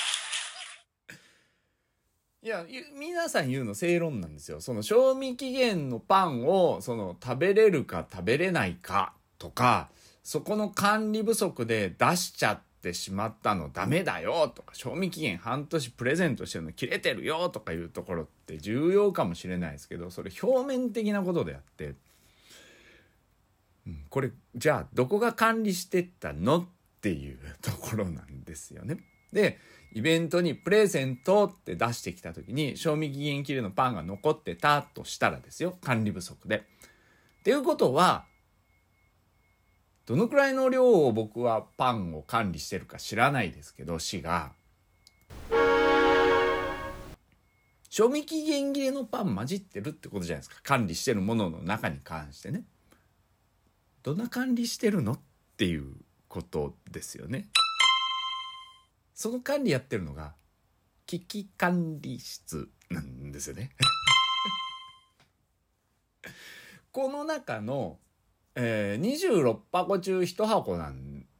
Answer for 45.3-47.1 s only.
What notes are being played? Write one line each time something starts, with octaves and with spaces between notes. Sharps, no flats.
C#4 D#4 F#4 A#4 C#5